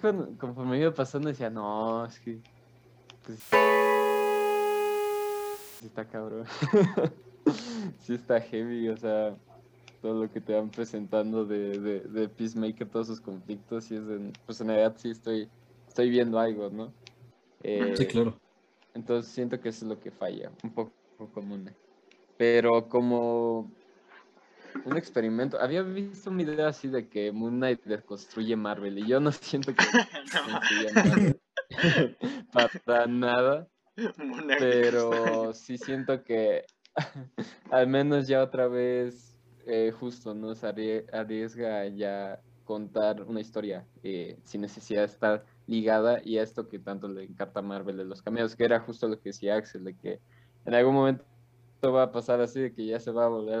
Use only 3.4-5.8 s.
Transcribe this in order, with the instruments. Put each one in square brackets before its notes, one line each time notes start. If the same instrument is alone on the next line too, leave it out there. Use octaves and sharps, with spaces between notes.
[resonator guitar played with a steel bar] A3 B4 C#5 [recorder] G#4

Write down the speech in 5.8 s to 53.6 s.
sí está cabrón. sí está heavy, o sea, todo lo que te van presentando de, de, de Peacemaker, todos sus conflictos, y es de, pues en realidad sí estoy, estoy viendo algo, ¿no? Eh, Sí, claro. entonces siento que eso es lo que falla, un poco común. Pero como un experimento, había visto un video así de que Moon Knight construye Marvel y yo no siento que Marvel para nada, pero sí siento que al menos ya otra vez eh, justo nos arrie- arriesga ya contar una historia eh, sin necesidad de estar ligada y a esto que tanto le encanta Marvel de los cameos, que era justo lo que decía Axel, de que en algún momento va a pasar así, de que ya se va a volver